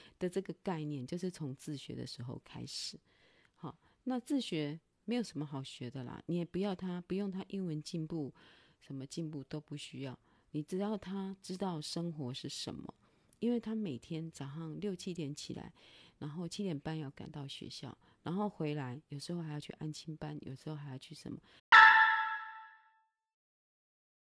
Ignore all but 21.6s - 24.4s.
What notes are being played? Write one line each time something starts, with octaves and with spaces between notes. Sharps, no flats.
A5 E6 G#6 A6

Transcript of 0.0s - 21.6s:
的这个概念，就是从自学的时候开始。好，那自学没有什么好学的啦，你也不要他，不用他英文进步，什么进步都不需要，你只要他知道生活是什么。因为他每天早上六七点起来，然后七点半要赶到学校，然后回来，有时候还要去安亲班，有时候还要去什么，